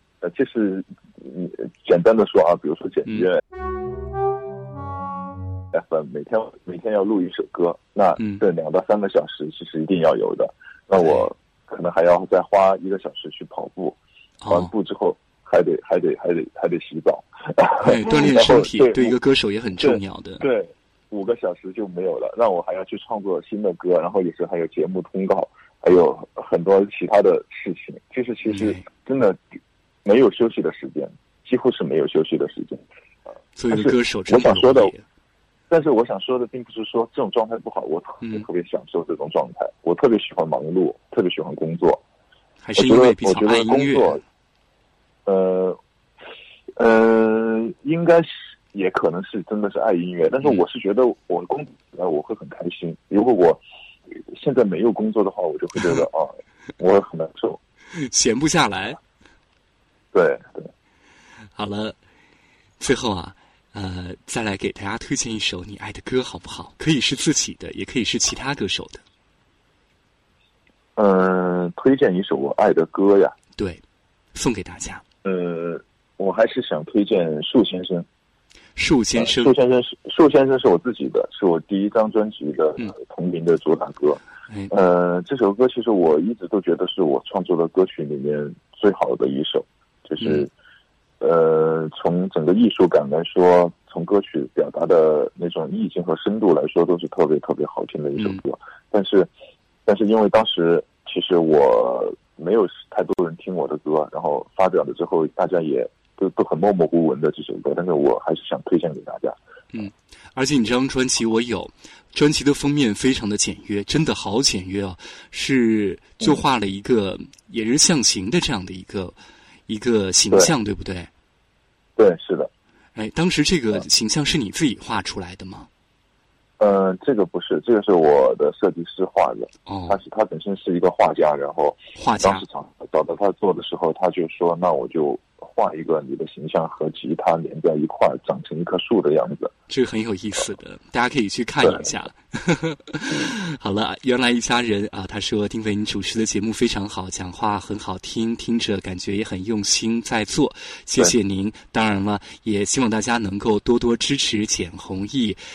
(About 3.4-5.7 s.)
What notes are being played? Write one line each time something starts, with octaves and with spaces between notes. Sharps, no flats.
C#2 F#4
C3
C3 G4
G3
F#2 C#4
F#3
F#2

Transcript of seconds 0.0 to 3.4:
呃，就是。你简单的说啊，比如说剪辑